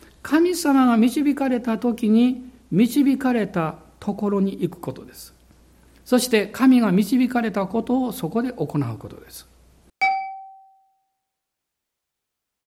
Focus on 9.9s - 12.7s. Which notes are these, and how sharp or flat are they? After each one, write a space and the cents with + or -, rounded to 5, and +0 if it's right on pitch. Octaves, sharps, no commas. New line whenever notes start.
G5 -25